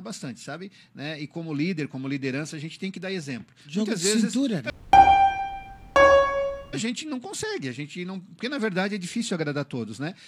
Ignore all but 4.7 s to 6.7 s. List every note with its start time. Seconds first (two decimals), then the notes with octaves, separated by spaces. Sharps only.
4.93 G5
5.96 C#5